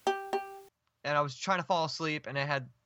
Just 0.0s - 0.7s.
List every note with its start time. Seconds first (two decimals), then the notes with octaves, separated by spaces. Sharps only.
0.07 G4
0.33 G4